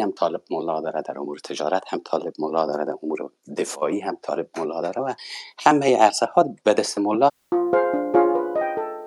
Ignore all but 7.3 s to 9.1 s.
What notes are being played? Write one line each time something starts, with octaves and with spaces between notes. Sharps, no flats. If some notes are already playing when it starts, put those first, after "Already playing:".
F4
G#4 C5 F5
D4
F4 G#4 C#5 F5
B4
D#5
G5
A4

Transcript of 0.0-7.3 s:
هم طالب ملا داره در امور تجارت هم طالب ملا داره در امور دفاعی هم طالب ملا داره و همه عرصه ها به دست ملا